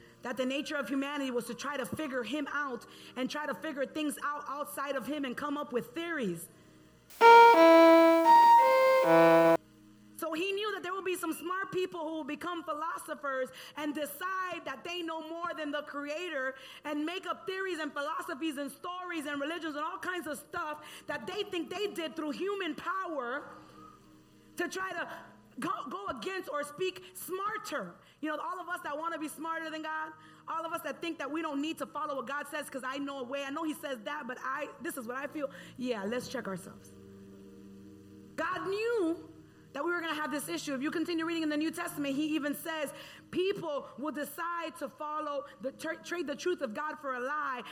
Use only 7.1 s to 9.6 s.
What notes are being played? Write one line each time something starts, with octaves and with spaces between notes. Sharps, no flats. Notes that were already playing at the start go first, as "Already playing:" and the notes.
A#4
E4
A#5
C5
E3